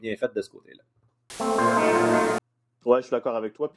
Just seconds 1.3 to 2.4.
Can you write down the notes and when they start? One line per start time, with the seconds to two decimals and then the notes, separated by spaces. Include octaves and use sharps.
1.40 A3 C4
1.58 A#2 C5
1.68 F4
1.77 A3 D#4
1.81 F#3 F4
1.95 A#2 F4
2.05 D#4
2.13 F#3 A3 F4